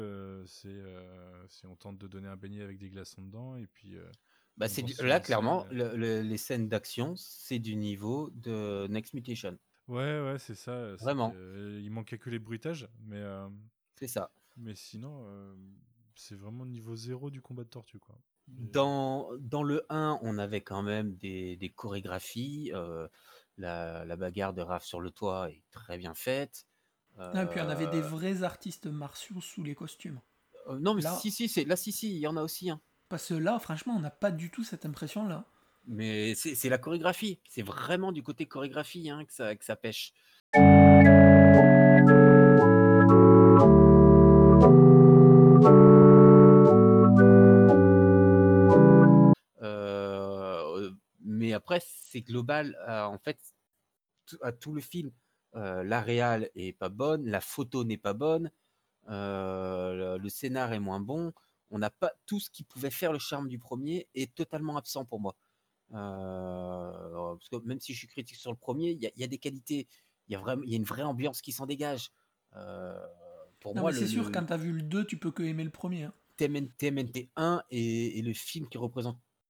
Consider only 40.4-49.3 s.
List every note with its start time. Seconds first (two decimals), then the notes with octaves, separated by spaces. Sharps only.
40.54 F#2 D3 G3 C#4 D5 F#5
41.05 C#5 E5
41.56 C#3 F#3 B3 D4
42.07 A4 C#5
42.59 A2 F#3 C#4 E4
43.09 F#4 A4
43.60 D2 D3 F#3 A3 E4 G4
44.63 C#3 E3 B3 G4
45.64 C#3 G3 D4 F#4 A4
46.67 A2 G3 B3
47.17 G4 B4
47.69 G2 F#3 C#4
48.71 C#3 E3 G3 C#4 E4